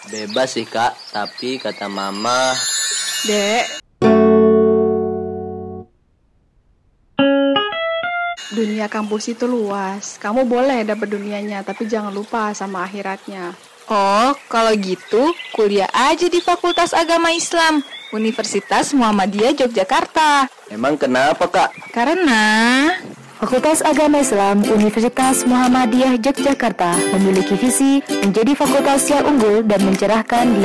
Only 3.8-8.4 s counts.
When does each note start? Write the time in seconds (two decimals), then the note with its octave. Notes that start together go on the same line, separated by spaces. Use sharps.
4.02 F#2 A3 F#4
7.19 C#4
7.56 G#4
7.72 E5
8.03 F5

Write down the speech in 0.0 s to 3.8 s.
Bebas sih kak, tapi kata mama, Dek,